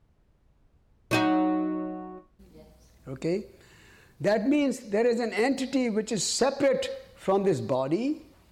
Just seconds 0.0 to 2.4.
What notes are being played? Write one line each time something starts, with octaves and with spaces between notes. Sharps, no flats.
F#3 D#4 F#4